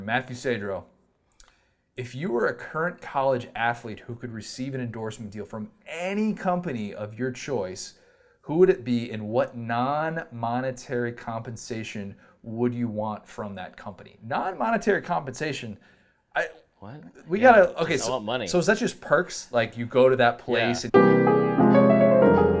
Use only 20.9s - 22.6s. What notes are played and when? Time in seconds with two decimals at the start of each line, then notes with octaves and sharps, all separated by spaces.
20.94 C3 E3 G3 A#3 G4
21.27 G#4
21.58 C3 F3 G#3
21.74 C#5
21.89 E5
22.00 C#5
22.11 C5
22.22 F2 E3 G3 A#4
22.38 G#4